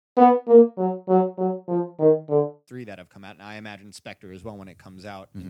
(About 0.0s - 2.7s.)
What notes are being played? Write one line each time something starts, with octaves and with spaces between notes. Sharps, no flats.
B3
A#3
F#3
F#3
F#3
F3
D#3
D3